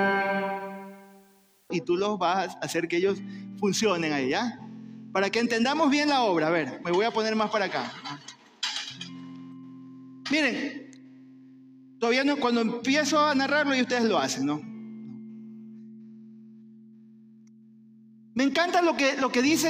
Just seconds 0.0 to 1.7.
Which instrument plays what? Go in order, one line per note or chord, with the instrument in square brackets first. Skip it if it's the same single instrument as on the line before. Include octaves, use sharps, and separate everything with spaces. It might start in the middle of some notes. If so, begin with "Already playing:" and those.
Already playing: [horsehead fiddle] G3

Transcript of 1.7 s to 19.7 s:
y tú los vas a hacer que ellos funcionen ahí, ¿ya? Para que entendamos bien la obra. A ver, me voy a poner más para acá. Miren, Todavía no, cuando empiezo a narrarlo y ustedes lo hacen, ¿no? Me encanta lo que, lo que dice